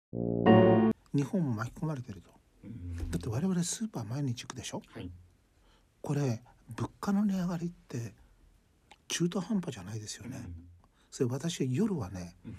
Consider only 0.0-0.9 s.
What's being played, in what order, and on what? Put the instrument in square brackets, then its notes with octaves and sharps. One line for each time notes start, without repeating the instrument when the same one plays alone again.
[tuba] A#1
[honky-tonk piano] A2 [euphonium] F#3 [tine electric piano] F4 F#4 A#5